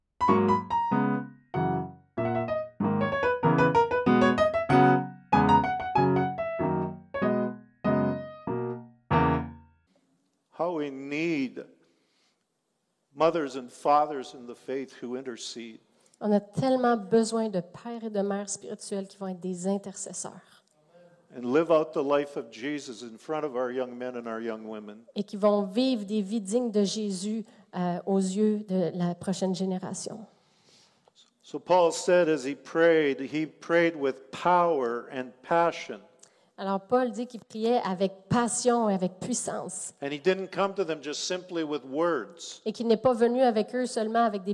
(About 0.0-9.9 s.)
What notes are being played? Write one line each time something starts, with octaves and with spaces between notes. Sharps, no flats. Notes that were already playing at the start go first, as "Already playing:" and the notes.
B5
G#2 F#3 A#3 C#6
B5
A#5
C#3 G#3 B3
F#2 C#3 E3 F#5
A#2 A#3 E5
F#5
E5
D#5
G#2 D#3 A#3
C#5
C#5
B4
C#3 E3 B3 A#4
B4
A#4
B4
B2 G#3 B3
C#5
D#5
E5
C#3 F#3 B3 F#5
E2 C#3 G#3 B3 G#5
A#5
F#5
F#5
F#2 C#3 F#3 G#5
F#5
E5
F#2 D#3 F#3 A#3
C#5
B2 G#3 B3 D#5
F#2 C#3 G#3 B3 D#5
B2 A#3
E2 C#3 E3 A#3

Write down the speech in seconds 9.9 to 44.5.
How we need mothers and fathers in the faith who intercede. On a tellement besoin de pères et de mères spirituels qui vont être des intercesseurs et qui vont vivre des vies dignes de Jésus euh, aux yeux de la prochaine génération. So Paul said as he prayed, he prayed with power and passion. Alors Paul dit qu'il priait avec passion et avec puissance And he didn't come to them just simply with words, et qu'il n'est pas venu avec eux seulement avec des